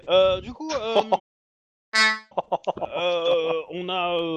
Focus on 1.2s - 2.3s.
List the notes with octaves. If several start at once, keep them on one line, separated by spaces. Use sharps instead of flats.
A3